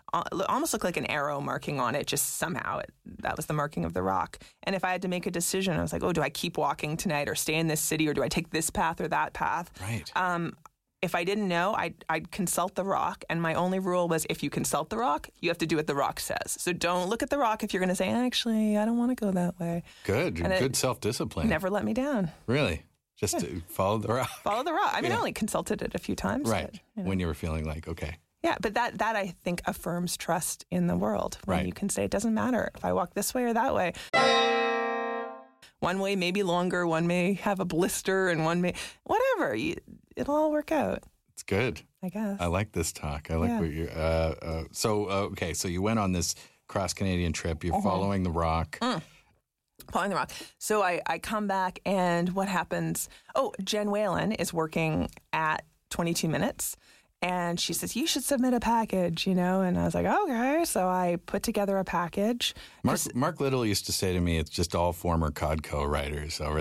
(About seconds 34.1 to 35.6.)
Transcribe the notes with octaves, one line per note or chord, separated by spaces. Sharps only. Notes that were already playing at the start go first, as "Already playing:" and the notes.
A#3 C4 E5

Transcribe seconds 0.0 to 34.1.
uh, almost looked like an arrow marking on it. Just somehow, it, that was the marking of the rock. And if I had to make a decision, I was like, "Oh, do I keep walking tonight, or stay in this city, or do I take this path or that path?" right. Um, if I didn't know, I'd, I'd consult the rock. And my only rule was if you consult the rock, you have to do what the rock says. So don't look at the rock if you're going to say, actually, I don't want to go that way. good. and Good self discipline. Never let me down. Really. Just to follow the rock. Follow the rock. I mean, I only consulted it a few times. Right. but- When you were feeling like, okay. Yeah, but that that I think affirms trust in the world when Right. you can say it doesn't matter if I walk this way or that way.